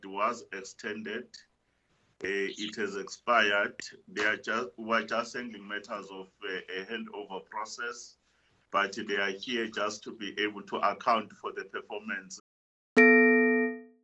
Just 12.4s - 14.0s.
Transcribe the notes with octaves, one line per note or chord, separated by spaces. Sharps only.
B3 A4 A#6 D7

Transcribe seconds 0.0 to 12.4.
was extended. Uh, it has expired. They are just we're just handling matters of uh, a handover process, but they are here just to be able to account for the performance